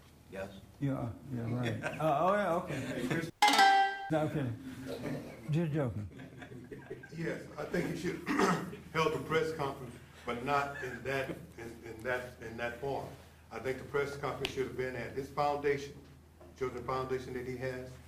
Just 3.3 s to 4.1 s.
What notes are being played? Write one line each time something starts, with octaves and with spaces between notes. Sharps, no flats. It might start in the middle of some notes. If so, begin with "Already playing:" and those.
G#4
C#4
A3
G4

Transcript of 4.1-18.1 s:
No, I'm kidding. Just joking. Yes, I think he should held a press conference, but not in that, in, in that, in that form. I think the press conference should have been at his foundation, children's foundation that he has,